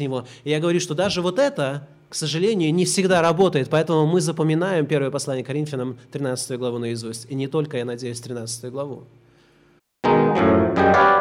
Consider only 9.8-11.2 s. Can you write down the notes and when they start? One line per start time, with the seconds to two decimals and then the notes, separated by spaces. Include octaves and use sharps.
10.04 B2 D#3 G#3 D#4
10.35 F#2 A2 F3 F#3
10.76 F#2 G3 G#4 D#5 G5
10.94 G4 B4 C#5 D5 F5 F#5